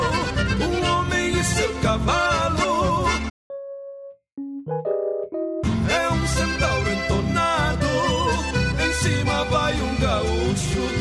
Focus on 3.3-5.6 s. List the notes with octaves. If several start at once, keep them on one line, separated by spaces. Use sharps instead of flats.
C#5
C#4
D#3 A#4 B4 G#5
G4 G#4 B4 D5 D#5
E4 F#4 D#5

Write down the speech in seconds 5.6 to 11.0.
é um centauro entonado. Em cima vai um gaúcho,